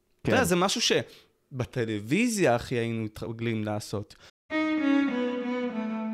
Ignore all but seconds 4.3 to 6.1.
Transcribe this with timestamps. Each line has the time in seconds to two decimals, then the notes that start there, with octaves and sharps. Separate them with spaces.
4.51 D#4
4.81 C#4
5.11 B3
5.42 B3
5.72 A3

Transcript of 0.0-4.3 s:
אתה יודע, כן. זה משהו שבטלוויזיה, אחי, היינו מתרגלים לעשות.